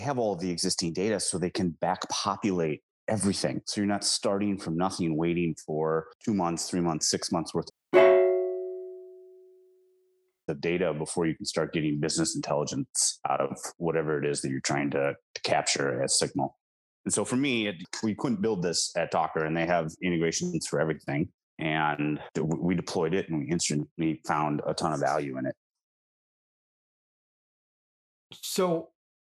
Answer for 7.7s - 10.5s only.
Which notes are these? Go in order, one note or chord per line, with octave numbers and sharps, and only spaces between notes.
F#4 C#5 E5 F5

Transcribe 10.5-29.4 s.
of data before you can start getting business intelligence out of whatever it is that you're trying to, to capture as signal. And so for me it, we couldn't build this at docker and they have integrations for everything and we deployed it and we instantly found a ton of value in it So,